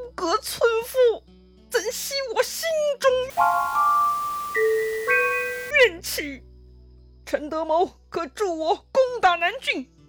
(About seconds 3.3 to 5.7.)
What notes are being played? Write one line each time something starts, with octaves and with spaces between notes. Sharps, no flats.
F5 G#5 A5 C6 C#6 F6
D6
A4 A#6 B6
B4 C#6 G6 B6 C#7 D#7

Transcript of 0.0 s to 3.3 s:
葛村夫，怎息我心中